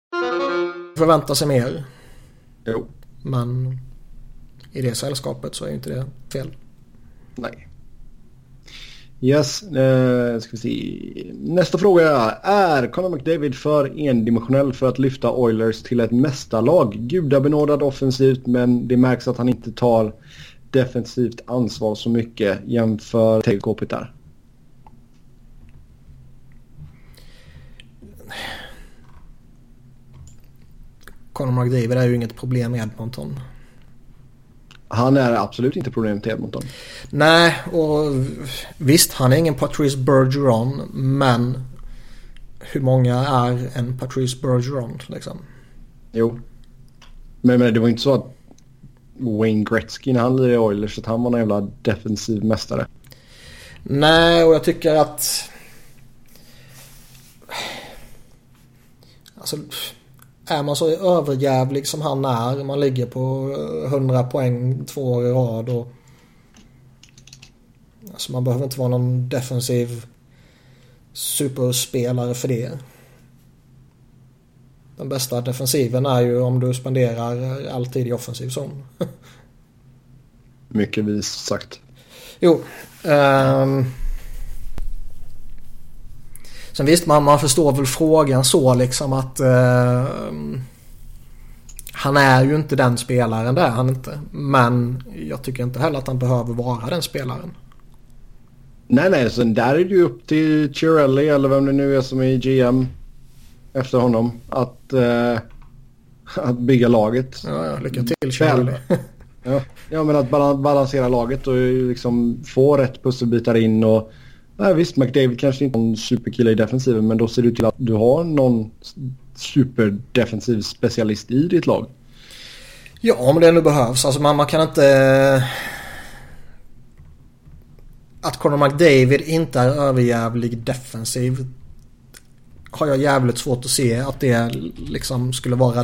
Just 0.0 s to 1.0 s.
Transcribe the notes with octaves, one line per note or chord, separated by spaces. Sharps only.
F4
B3
F3
C#4
F3